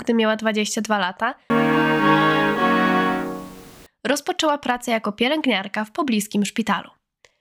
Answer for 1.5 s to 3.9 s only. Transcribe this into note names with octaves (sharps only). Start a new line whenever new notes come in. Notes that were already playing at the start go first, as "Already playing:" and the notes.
Already playing: D#3 A#3 C#4
D#4
D#3 G#3 C#4
D#3 F#3 A#3 C#4 F#4